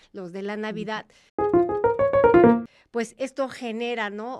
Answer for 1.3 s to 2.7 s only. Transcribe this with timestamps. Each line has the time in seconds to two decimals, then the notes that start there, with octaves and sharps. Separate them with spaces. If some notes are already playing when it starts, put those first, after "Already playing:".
1.38 G#4
1.53 F4
1.69 G#4
1.84 A#4
1.99 C#5
2.13 C#5
2.24 A#4
2.34 F4
2.44 A#3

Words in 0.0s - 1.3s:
los de la Navidad,